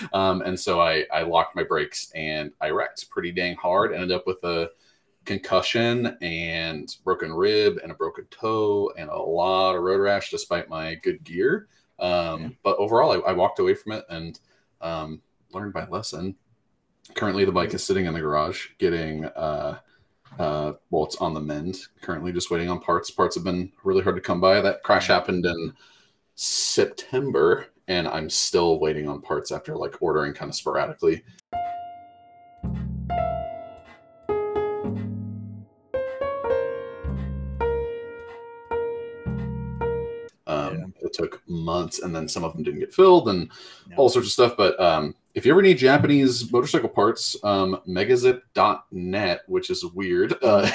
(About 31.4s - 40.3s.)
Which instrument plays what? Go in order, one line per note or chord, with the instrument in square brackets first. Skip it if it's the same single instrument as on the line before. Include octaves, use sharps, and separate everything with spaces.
[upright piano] F5
[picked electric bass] C#2 C3 F3 G#3
[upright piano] F5
E5
G#4
G#4
[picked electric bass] G#2 G3 A#3 C#4
[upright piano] C5
C#5
A#4
C5
[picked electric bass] C#2 C#3 G3
[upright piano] A#4
A#4
[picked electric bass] C#2 C3 F3 G#3
[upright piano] A#4